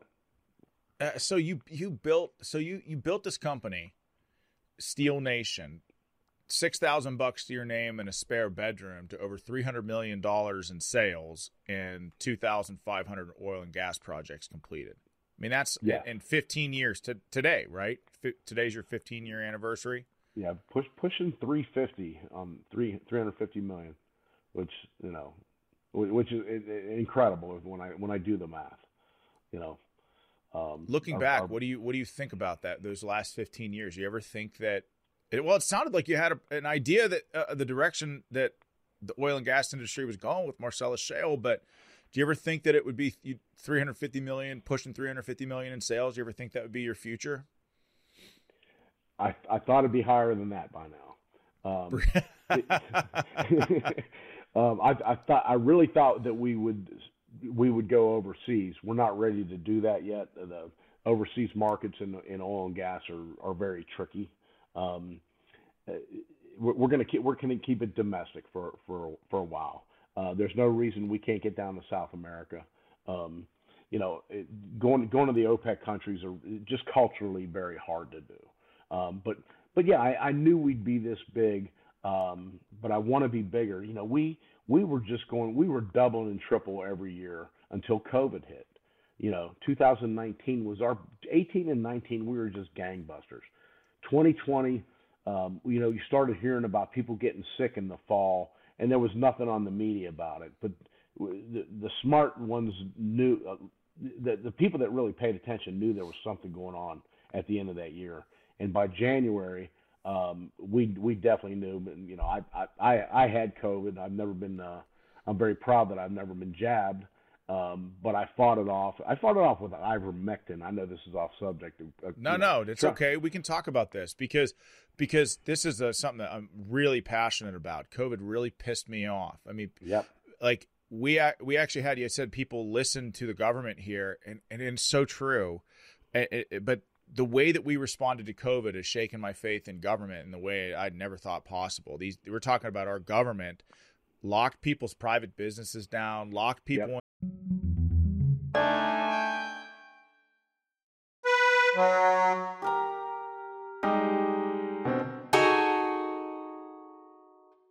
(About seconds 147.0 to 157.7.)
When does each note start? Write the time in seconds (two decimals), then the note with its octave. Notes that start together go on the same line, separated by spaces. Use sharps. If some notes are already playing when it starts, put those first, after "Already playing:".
147.22 F#3
147.50 F#3
147.63 E2
147.77 E2
147.91 E2
148.05 G3
148.20 C#3
148.55 A3 D4 D#4 D5 G#5
149.10 G5
151.25 B4
151.75 F#3
152.62 G4 A#4 A#5
153.83 G3 G#3 D#4 G4
154.85 B2 D3 C4
155.33 D#4 F#4 G#4 A4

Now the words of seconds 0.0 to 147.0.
uh, so you you built so you you built this company, Steel Nation, six thousand bucks to your name and a spare bedroom to over three hundred million dollars in sales and two thousand five hundred oil and gas projects completed. I mean that's yeah. in fifteen years to today, right? F- today's your fifteen year anniversary. Yeah, push pushing three fifty um three three hundred fifty million, which you know, which is incredible when I when I do the math, you know. Um, Looking our, back, our, what do you what do you think about that? Those last fifteen years, you ever think that it, well, it sounded like you had a, an idea that uh, the direction that the oil and gas industry was going with Marcellus Shale, but do you ever think that it would be 350 million, pushing 350 million in sales? Do you ever think that would be your future? I I thought it'd be higher than that by now. Um, um, I, I thought I really thought that we would we would go overseas. We're not ready to do that yet. The overseas markets in in oil and gas are are very tricky. Um, uh, we're going to keep we're going to keep it domestic for for for a while. Uh, there's no reason we can't get down to South America. Um, you know, it, going going to the OPEC countries are just culturally very hard to do. Um, but but yeah, I, I knew we'd be this big, um, but I want to be bigger. You know, we we were just going, we were doubling and triple every year until COVID hit. You know, 2019 was our 18 and 19. We were just gangbusters. 2020, um, you know, you started hearing about people getting sick in the fall, and there was nothing on the media about it. But the, the smart ones knew, uh, the, the people that really paid attention knew there was something going on at the end of that year. And by January, um, we we definitely knew. You know, I I I had COVID. I've never been. Uh, I'm very proud that I've never been jabbed. Um, but I fought it off. I fought it off with ivermectin. I know this is off subject. Uh, no, no, it's okay. We can talk about this because because this is a, something that I'm really passionate about. COVID really pissed me off. I mean, yep. like we we actually had you said people listen to the government here, and and it's so true. It, it, but the way that we responded to COVID has shaken my faith in government in the way I'd never thought possible. These we're talking about our government locked people's private businesses down, locked people yep.